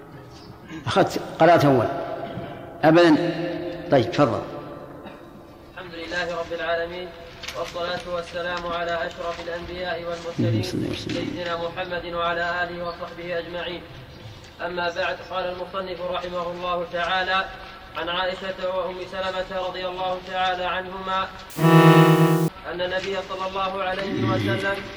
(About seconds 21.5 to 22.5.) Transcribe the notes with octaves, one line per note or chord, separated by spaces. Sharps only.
D#3 E3 F#4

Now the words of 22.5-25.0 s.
أن النبي صلى الله عليه وسلم